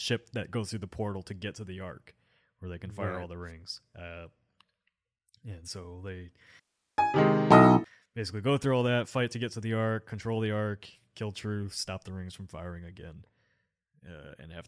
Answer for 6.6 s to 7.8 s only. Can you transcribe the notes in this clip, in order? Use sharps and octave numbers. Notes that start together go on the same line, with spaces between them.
G#5
C3 D#3 G#3
B1 E4 A4 D#5